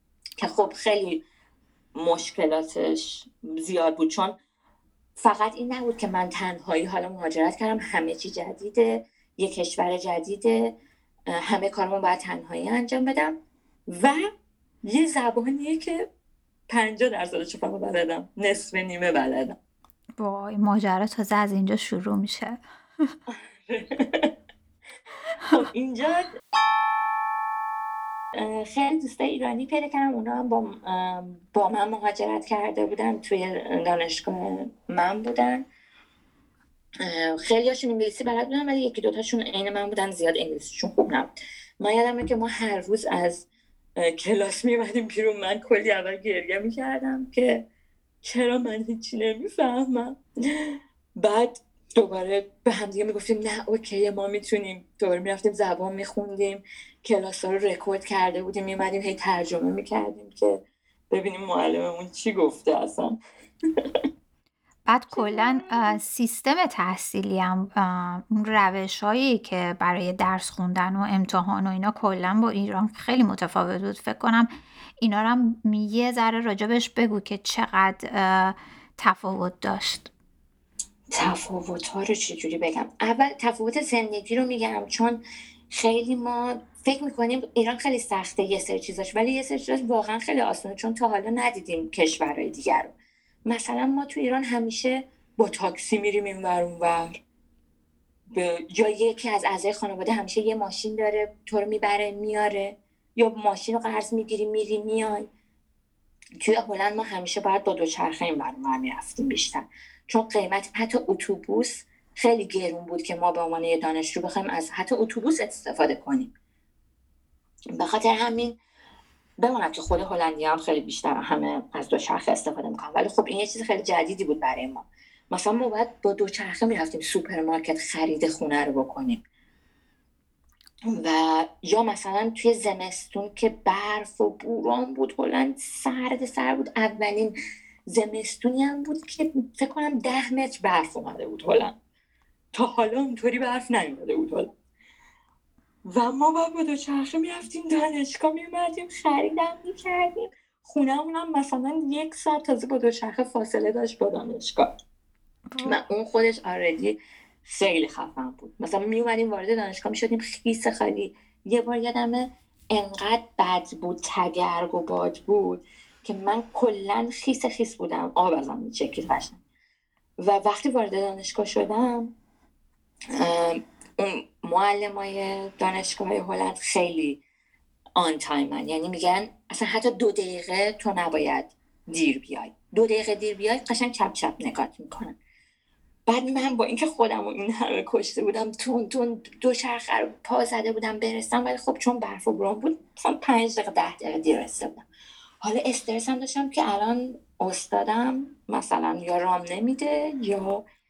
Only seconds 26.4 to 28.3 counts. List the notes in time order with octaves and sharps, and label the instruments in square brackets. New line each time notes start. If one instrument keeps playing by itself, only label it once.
[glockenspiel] G#5 A5 C#6 E6 A6 D7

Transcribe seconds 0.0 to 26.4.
که خب خیلی مشکلاتش زیاد بود چون فقط این نبود که من تنهایی حالا مهاجرت کردم همه چی جدیده یه کشور جدیده. همه کارمون باید تنهایی انجام بدم و یه زبانیه که پنجاه درصدش فقط بلدم نصف نیمه بلدم. وای ماجرا تازه از اینجا شروع میشه. خب اینجا